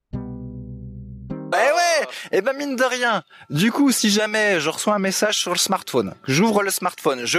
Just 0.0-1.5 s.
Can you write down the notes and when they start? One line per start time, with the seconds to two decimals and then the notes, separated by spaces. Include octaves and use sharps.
0.13 C2 B2 G3 B3
1.30 D#3 G3 C4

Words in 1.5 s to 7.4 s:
Ouais ouais. Et ben mine de rien. Du coup, si jamais je reçois un message sur le smartphone, j'ouvre le smartphone, je